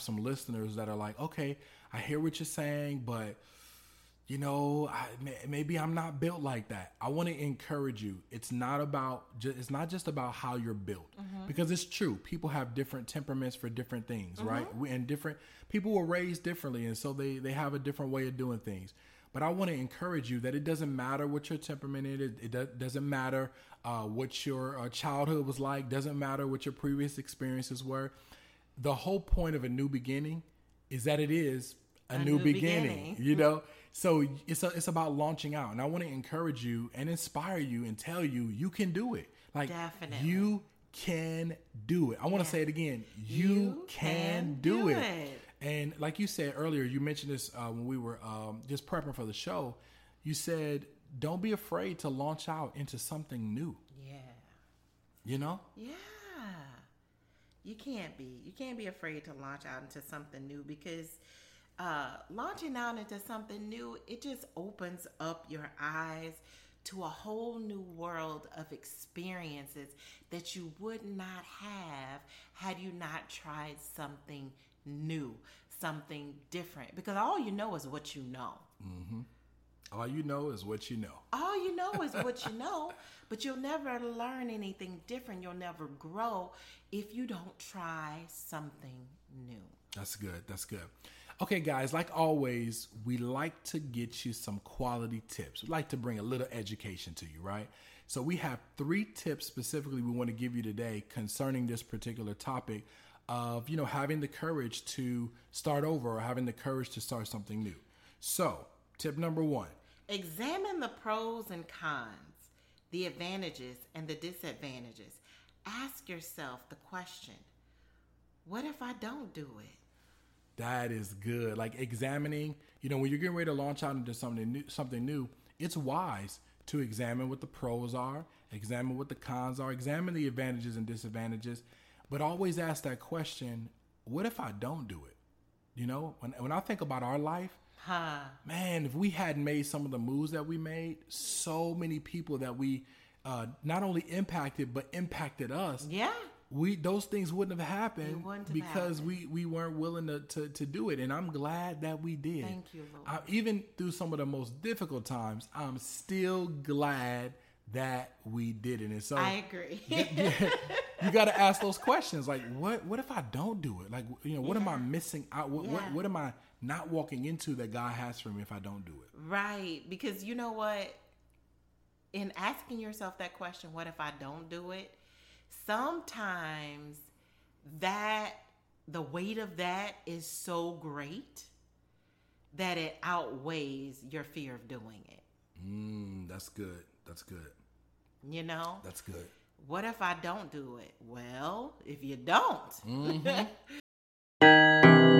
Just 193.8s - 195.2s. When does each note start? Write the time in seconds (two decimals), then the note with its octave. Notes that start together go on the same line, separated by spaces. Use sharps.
194.41 D#3 G#6 B6 F#7
194.83 C3 E3 D4 B6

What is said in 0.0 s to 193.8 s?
some listeners that are like, okay, I hear what you're saying, but you know, I, maybe I'm not built like that. I want to encourage you. It's not about it's not just about how you're built mm-hmm. because it's true. People have different temperaments for different things, right? Mm-hmm. We, and different people were raised differently, and so they they have a different way of doing things. But I want to encourage you that it doesn't matter what your temperament is. It, it do- doesn't matter uh, what your uh, childhood was like. Doesn't matter what your previous experiences were. The whole point of a new beginning is that it is a, new, new beginning. beginning. You know, so it's a, it's about launching out, and I want to encourage you and inspire you and tell you you can do it. Like Definitely. you can do it. I want to say it again. You, You can, can do, do it. it. And like you said earlier, you mentioned this uh, when we were um, just prepping for the show. You said, "Don't be afraid to launch out into something new." Yeah. You know, Yeah. You can't be. You can't be afraid to launch out into something new because uh, launching out into something new, it just opens up your eyes to a whole new world of experiences that you would not have had you not tried something new, something different because mm-hmm. all you know is what you know. All you know is what you know. All you know is what you know, but you'll never learn anything different. You'll never grow if you don't try something new. That's good. That's good. Okay, guys, like always, we like to get you some quality tips. We like to bring a little education to you, right? So, we have three tips specifically we want to give you today concerning this particular topic of, you know, having the courage to start over or having the courage to start something new. So, tip number one Examine the pros and cons, the advantages and the disadvantages. Ask yourself the question what if I don't do it? That is good. Like examining, you know, when you're getting ready to launch out into something new, something new, it's wise to examine what the pros are, examine what the cons are, examine the advantages and disadvantages, but always ask that question, what if I don't do it? You know, when when I think about our life, Huh. man, if we hadn't made some of the moves that we made, so many people that we uh, not only impacted but impacted us Yeah. we those things wouldn't have happened wouldn't have because happened. we we weren't willing to, to to do it and i'm glad that we did Thank you, Lord. I, even through some of the most difficult times i'm still glad that we did it and so I agree. you got to ask those questions like what what if i don't do it like you know what am i missing out what, what what am i not walking into that god has for me if i don't do it right. Because you know what? In asking yourself that question, what if I don't do it? Sometimes that, the weight of that is so great that it outweighs your fear of doing it. mm, that's good that's good You know? that's good what if I don't do it? Well, if you don't, mm-hmm.